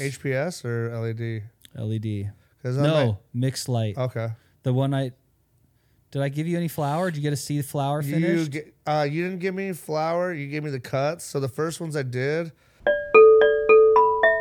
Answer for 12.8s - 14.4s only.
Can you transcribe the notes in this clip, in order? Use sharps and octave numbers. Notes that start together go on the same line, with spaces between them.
D5
A4
D5
A4
B5
E5